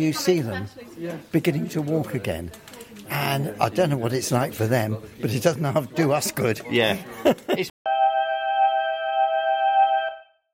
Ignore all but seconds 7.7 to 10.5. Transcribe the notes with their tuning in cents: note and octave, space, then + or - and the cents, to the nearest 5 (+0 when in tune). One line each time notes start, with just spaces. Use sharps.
E5 -25 G5 +0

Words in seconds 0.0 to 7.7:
you see them beginning to walk again. And I don't know what it's like for them, but it doesn't have do us good. Yeah, it's